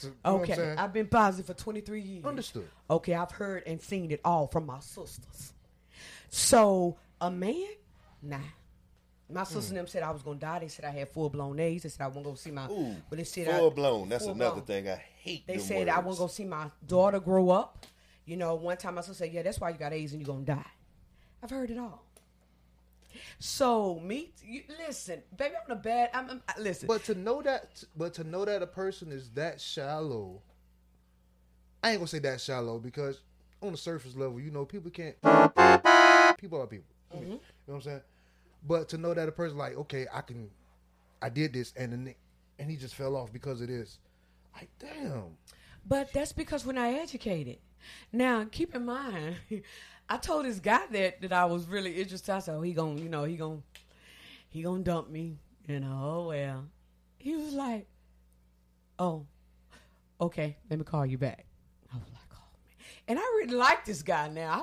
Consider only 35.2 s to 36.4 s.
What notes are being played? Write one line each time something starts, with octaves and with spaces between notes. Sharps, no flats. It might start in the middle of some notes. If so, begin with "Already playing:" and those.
D#3 E3 A3 C#4 D4
F#2 F4 F#4 G#4 C5 A5
E4 F4 D#5 F#5 G#5 B5